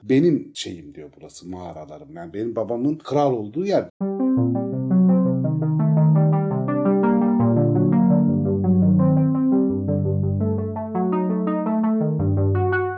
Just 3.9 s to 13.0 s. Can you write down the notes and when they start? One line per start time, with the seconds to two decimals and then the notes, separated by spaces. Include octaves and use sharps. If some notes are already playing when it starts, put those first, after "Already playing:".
4.00 G3
4.19 C4
4.37 A#2
4.55 G3
4.72 C3
4.90 F#3
5.08 C4
5.25 C3
5.44 D#3
5.62 D#3
5.79 A3
5.96 D#3
6.15 G3
6.32 G3
6.50 C3
6.68 D4
6.85 G3
7.03 A#3
7.21 G3
7.39 A#2
7.56 D3
7.75 F#3
7.92 A#3
8.10 D3
8.27 G2
8.45 G2
8.63 F#3
8.81 D#3
8.99 C4
9.17 C4
9.34 C4
9.51 G3
9.69 G2
9.88 D3
10.05 G2
10.23 G2
10.40 A3
10.58 A3
10.76 A3
10.94 F#3
11.12 D#4
11.29 A3
11.47 D#4
11.66 A3
11.83 A3
12.00 D#3
12.19 G2
12.37 G2
12.54 F#4
12.72 F#4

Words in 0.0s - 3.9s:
Benim şeyim diyor burası mağaralarım. Yani benim babamın kral olduğu yer.